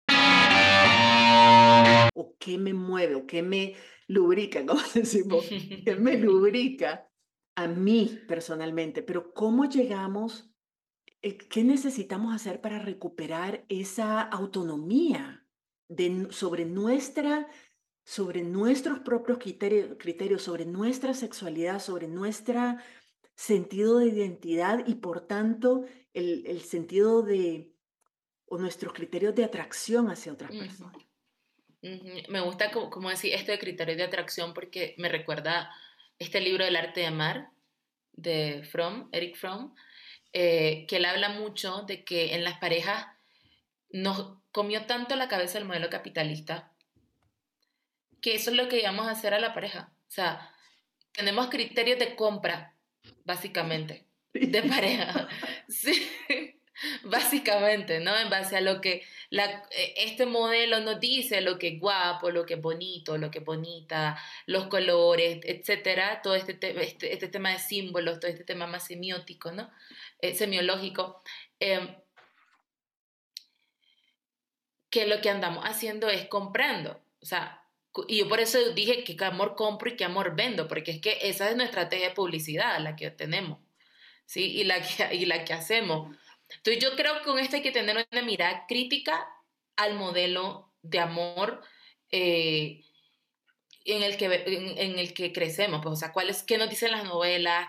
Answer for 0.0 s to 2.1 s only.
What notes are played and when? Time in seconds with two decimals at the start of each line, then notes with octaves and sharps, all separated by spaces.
0.09 B3 C#4
0.51 D4 G4
0.85 A#2 A#5
1.85 A#2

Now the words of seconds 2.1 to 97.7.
¿O qué me mueve? ¿O qué me lubrica? ¿Cómo decimos? ¿Qué me lubrica? A mí personalmente, pero ¿cómo llegamos? Eh, ¿Qué necesitamos hacer para recuperar esa autonomía de, sobre, nuestra, sobre nuestros propios criterios, criterios, sobre nuestra sexualidad, sobre nuestro sentido de identidad y por tanto el, el sentido de, o nuestros criterios de atracción hacia otras personas? Me gusta como, como decir esto de criterios de atracción porque me recuerda este libro del arte de amar de Fromm, Eric Fromm, eh, que él habla mucho de que en las parejas nos comió tanto la cabeza el modelo capitalista que eso es lo que íbamos a hacer a la pareja. O sea, tenemos criterios de compra, básicamente, de pareja. Sí. Básicamente, ¿no? En base a lo que la, e, este modelo nos dice, lo que es guapo, lo que es bonito, lo que es bonita, los colores, etcétera, todo este, este, este, tema de símbolos, todo este tema más semiótico, ¿no? Eh, semiológico. Em, que lo que andamos haciendo es comprando. O sea, y yo por eso dije que amor compro y que amor vendo, porque es que esa es nuestra estrategia de publicidad, la que tenemos, ¿sí? Y la que, y la que hacemos. Entonces yo creo que con esto hay que tener una mirada crítica al modelo de amor eh, en, el que, en, el que crecemos. Pues, o sea, ¿cuál ¿qué nos dicen las novelas?